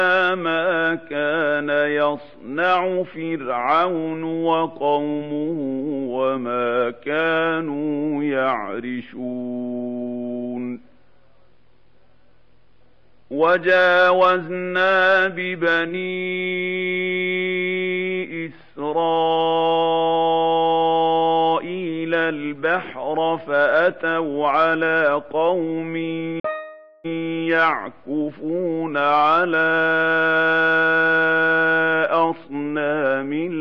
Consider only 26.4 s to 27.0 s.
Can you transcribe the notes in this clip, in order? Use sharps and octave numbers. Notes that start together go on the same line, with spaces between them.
D#5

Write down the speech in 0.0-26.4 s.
ما كان يصنع فرعون وقومه وما كانوا يعرشون وجاوزنا ببني إسرائيل البحر فأتوا على قوم